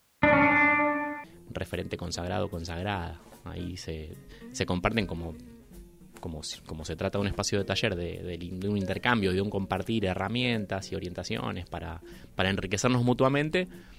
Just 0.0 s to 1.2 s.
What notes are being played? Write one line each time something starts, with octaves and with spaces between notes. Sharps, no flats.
D4
C#4
D4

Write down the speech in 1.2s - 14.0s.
referente consagrado o consagrada. Ahí se, se comparten como, como, como se trata de un espacio de taller, de, un intercambio, de un compartir herramientas y orientaciones para, para enriquecernos mutuamente,